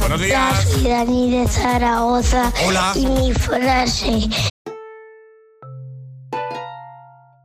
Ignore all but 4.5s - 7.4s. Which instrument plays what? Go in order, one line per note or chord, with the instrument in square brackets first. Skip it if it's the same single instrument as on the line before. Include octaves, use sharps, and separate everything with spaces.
[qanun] A4
[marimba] C3
[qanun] B4 [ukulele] D5 A5
[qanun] F5 A#5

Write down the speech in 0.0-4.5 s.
Buenos días. Soy Dani de Zaragoza. Hola. Y mi frase